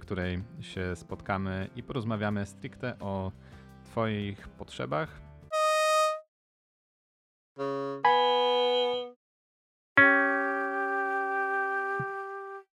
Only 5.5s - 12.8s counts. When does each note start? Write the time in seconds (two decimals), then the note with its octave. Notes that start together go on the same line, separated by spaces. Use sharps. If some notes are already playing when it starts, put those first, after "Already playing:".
5.53 D#5
7.59 C#3
8.05 B3 G#5 B5
9.97 C#4 G4